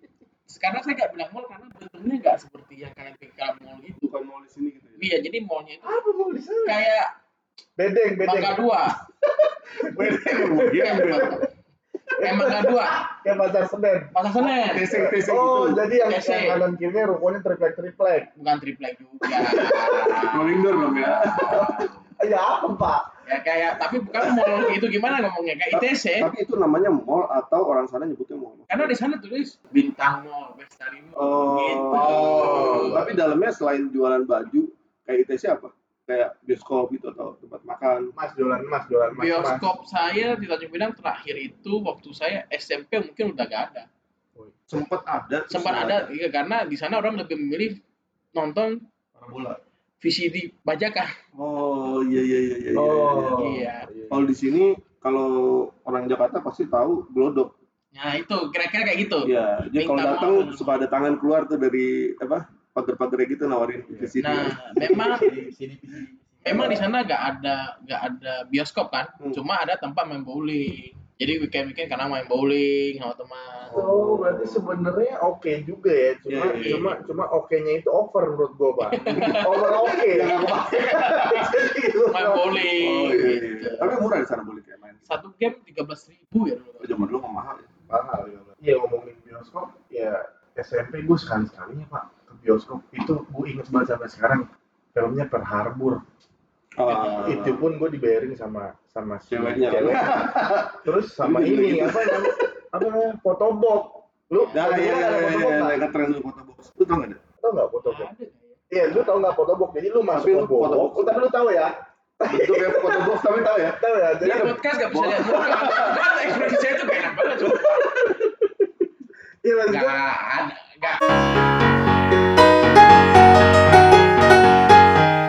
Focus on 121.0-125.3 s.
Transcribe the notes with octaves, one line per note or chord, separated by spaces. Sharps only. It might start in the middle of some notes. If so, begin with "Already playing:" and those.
Already playing: D#4 C#5 C#6
C#2
C#3
F#1
F#2
F#3
D#4 B4 B5
F#1
G#4 G#5
F#2
F#1 F#4 F#5
D#5
F#2
D#5
D#3
F#4 F#5
F#3 G#4 G#5
F#1 D#5
F#4 F#5
F#2
F#2 G#4 G#5
D#3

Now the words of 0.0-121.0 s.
sekarang saya nggak bilang mall karena bentuknya nggak seperti yang kalian pikir mall itu. bukan mall di sini gitu ya. Iya, jadi mallnya itu Apa mall di sana? kayak Bedeng, bedeng. Mangga Dua. Bedeng. Kayak kayak Mangga Dua. Kayak pasar Senen. Pasar Senen. Teseng-teseng Oh, gitu. jadi yang, TC. yang kanan kirinya rukonya triplek-triplek. Bukan triplek juga. Rolling door dong ya. Ya apa pak? ya kayak tapi bukan mall itu gimana ngomongnya kayak ITC. Tapi itu namanya mall atau orang sana nyebutnya mall. Karena di sana tulis Bintang Mall, Bestari Mall. Oh, gitu. tapi dalamnya selain jualan baju, kayak ITC apa? Kayak bioskop gitu atau tempat makan. Mas jualan mas, jualan mas. mas. Bioskop saya di Tanjung Pinang terakhir itu waktu saya SMP mungkin udah gak ada. Sempat ada. Sempat ada iya, karena di sana orang lebih memilih nonton bola. VCD bajakan. Oh iya iya iya iya. Oh. Iya. Kalau di sini kalau orang Jakarta pasti tahu glodok. Nah itu kira-kira kayak gitu. Iya, jadi kalau datang suka ada tangan keluar tuh dari apa pagar-pagar gitu nawarin ke sini. Nah memang Sini, sini. memang di sana gak ada gak ada bioskop kan, Hmm. cuma ada tempat main bowling. Jadi weekend-weekend karena main bowling sama teman. Oh, berarti sebenarnya oke juga ya. Cuma Iya, iya, cuma cuma oke-nya itu over menurut gua, Pak. over oke. Itu. Main bowling. Oh iya, iya. gitu. Tapi murah di sana boleh kayak main. Satu game tiga belas ribu ya dulu. Zaman dulu mah mahal ya. Mahal ya. Iya ngomongin bioskop, ya SMP gue sekali sekalinya Pak ke bioskop itu gue inget banget sampai sekarang filmnya Pearl Harbor. Ah. itu pun gue dibayarin sama sama si Ceweknya. cewek. Terus sama juga ini gitu. apa namanya? Apa namanya? Fotobok. Lu Nah, lu iya, iya, ada iya, iya, nggak? iya, keren dulu foto box. Lu tau gak ada? Tau nggak fotobok? Ada nggak ya? Iya, lu tau nggak fotobok? Jadi lu masuk lu fotobok. oh, tapi lu tahu ya? Bentuk kayak foto box tapi tau ya? Tahu ya? Jadi Di podcast gak bisa lihat muka. Kan ekspresi saya tuh gak enak banget. cuma iya maksud Gak gua, ada, Nggak.